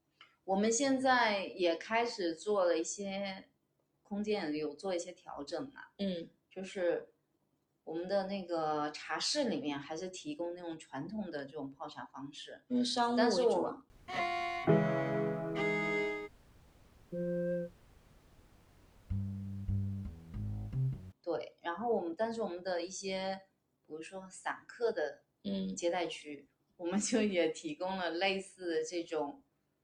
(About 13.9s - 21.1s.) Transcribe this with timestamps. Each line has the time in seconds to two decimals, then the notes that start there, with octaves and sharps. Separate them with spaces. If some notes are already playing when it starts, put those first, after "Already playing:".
14.08 F4 F#4
14.67 C#3 E3 G#3 C#4
15.56 D#4 G#4
17.12 F3 C5
19.10 G2
19.68 G2
20.05 E2
20.34 G#1
20.73 C3
20.92 F#2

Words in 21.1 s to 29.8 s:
对，然后我们，但是我们的一些，比如说散客的，嗯，接待区，我们就也提供了类似的这种，